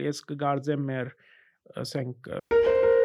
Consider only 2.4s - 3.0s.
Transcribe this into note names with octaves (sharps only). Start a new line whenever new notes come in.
A#4
C5
A#4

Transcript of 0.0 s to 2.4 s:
ես կգարձեմ մեր ասենք